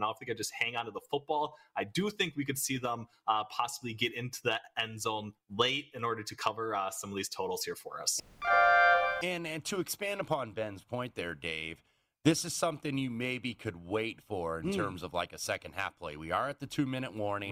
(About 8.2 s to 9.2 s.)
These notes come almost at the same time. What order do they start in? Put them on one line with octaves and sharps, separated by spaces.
D6 F5 G5 D5 C5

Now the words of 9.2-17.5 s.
And and to expand upon Ben's point there, Dave, this is something you maybe could wait for in Mm. terms of like a second half play. We are at the two minute warning.